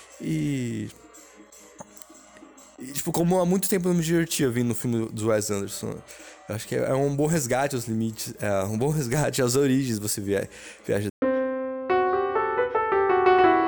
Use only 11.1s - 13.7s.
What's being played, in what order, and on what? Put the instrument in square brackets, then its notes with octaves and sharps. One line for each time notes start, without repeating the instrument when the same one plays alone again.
[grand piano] C4
F#4
G4
A4
B4
A4
G4
F#4
F#4
F#4
E4